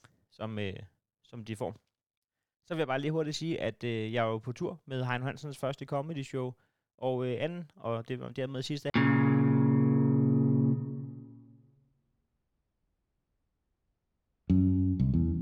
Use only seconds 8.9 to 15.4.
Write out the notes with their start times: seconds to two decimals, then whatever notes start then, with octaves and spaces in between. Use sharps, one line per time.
8.95 A#2 C#3
14.50 F#2
15.00 C2
15.14 E2